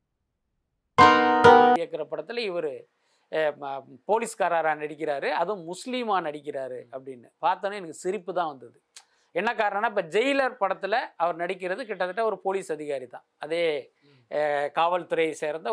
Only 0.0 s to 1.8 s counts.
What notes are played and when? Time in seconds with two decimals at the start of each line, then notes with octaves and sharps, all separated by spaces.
0.98 B3 D#4 A#4 C6
1.44 B3 G4 A#4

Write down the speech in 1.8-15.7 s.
இயக்கிற படத்தில் இவர் போலீஸ்காரராக நடிக்கிறாரு. அதுவும் முஸ்லீமாக நடிக்கிறாரு அப்படின்னு. பார்த்தோன்னே எனக்கு சிரிப்பு தான் வந்தது. என்ன காரணம்னா இப்போ ஜெயிலர் படத்தில் அவர் நடிக்கிறது கிட்டத்தட்ட ஒரு போலீஸ் அதிகாரி தான். அதே காவல்துறையை சேர்ந்த